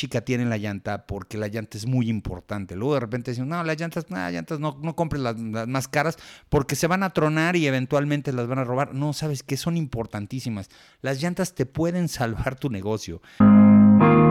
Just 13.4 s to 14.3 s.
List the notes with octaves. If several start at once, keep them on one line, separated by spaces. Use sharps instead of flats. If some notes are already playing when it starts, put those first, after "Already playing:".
Already playing: G#2 G#3 C4
D#2 D#3 A#3 F4